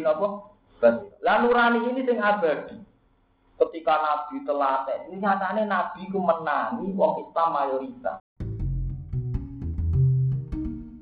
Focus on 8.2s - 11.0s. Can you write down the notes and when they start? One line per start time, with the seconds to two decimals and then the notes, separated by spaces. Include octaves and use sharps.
8.40 A1
8.59 F1
8.89 D3
9.13 B2
9.34 C#4
9.62 E2
9.78 E2
9.93 C3
10.32 D#3
10.52 D#4
10.65 A#3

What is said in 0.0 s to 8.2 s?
nopo. Lah nurani ini sing abadi. Ketika Nabi telah ini nyatanya Nabi ku menangi wong Islam mayoritas,